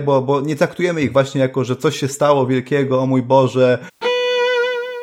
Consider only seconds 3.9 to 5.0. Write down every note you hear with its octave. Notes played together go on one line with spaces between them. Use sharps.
B4